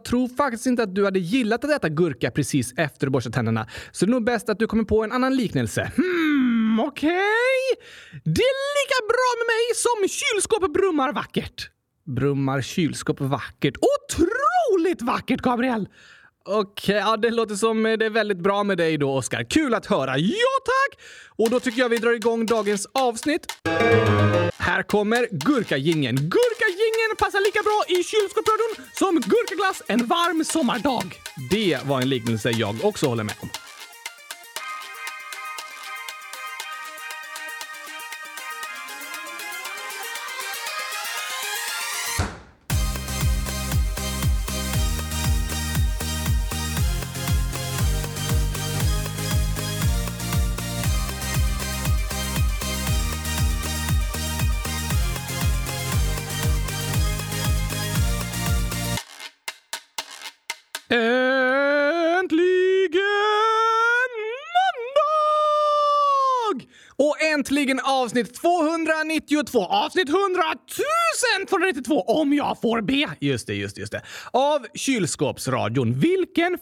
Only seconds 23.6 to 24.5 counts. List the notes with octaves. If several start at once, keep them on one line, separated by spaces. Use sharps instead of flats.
E3
A#3
A2
G#2
D#4
F3